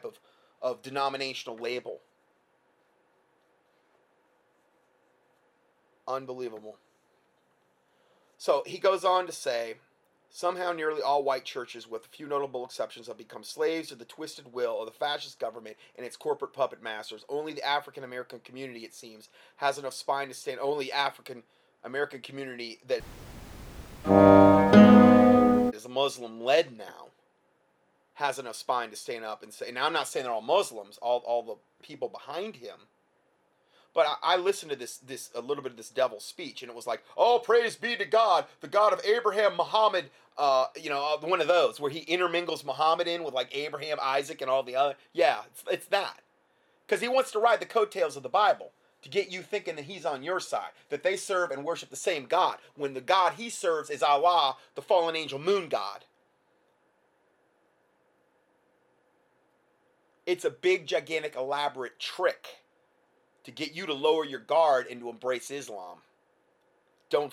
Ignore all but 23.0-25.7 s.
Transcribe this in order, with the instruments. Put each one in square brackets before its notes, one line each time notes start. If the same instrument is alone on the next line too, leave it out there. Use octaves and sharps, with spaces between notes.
[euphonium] G2 [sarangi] D#3
[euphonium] G#2 [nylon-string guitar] G#3 [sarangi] B3